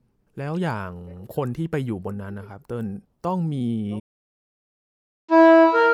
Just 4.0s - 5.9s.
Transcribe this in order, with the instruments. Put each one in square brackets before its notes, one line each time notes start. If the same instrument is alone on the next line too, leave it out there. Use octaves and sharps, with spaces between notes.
[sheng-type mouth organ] E4
A#4